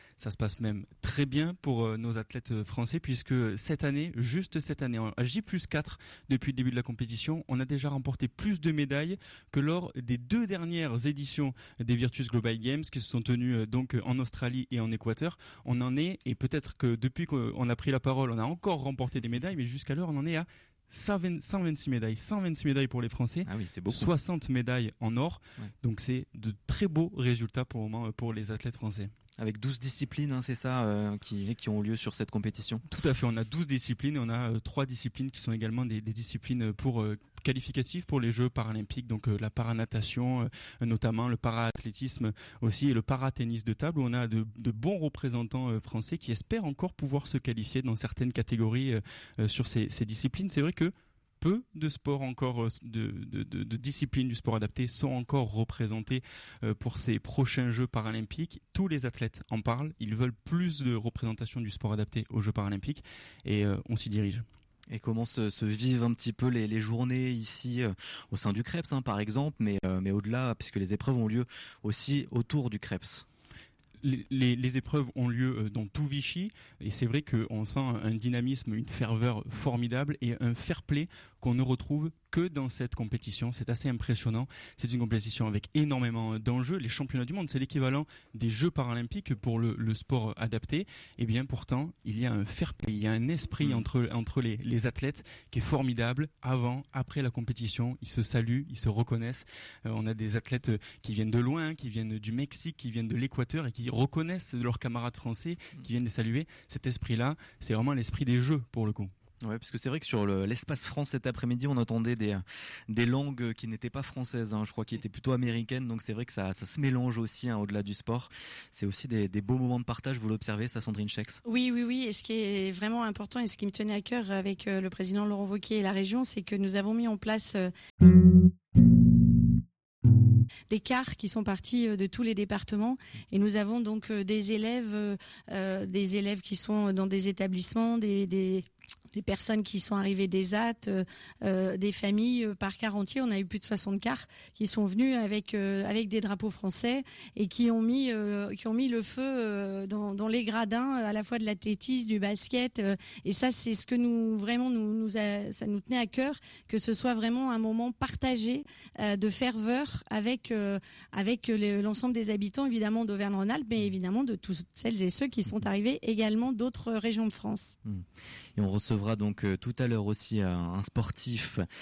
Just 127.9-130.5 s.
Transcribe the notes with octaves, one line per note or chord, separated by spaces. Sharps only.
F2 F3 F#3
G#1 B2 F3 A#3
G#2 B2